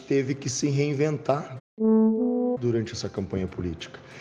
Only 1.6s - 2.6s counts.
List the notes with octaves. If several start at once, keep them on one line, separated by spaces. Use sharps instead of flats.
A3
B3